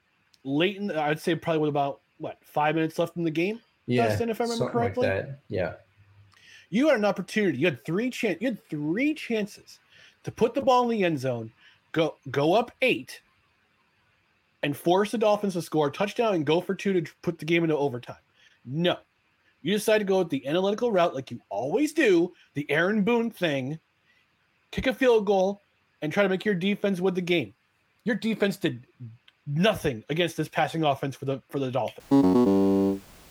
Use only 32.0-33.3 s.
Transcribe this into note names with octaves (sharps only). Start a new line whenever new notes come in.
C#3
F#2
B2
G2